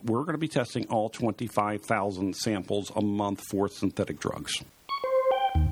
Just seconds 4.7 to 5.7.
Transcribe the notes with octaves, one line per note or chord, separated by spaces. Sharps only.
C#6
C5
G5
D#2